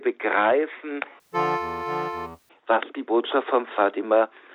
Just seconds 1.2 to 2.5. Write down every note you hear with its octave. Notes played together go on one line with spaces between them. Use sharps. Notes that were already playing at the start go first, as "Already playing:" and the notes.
D3 F3 F4 A4
E2
D3 F3
E2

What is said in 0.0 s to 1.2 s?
begreifen,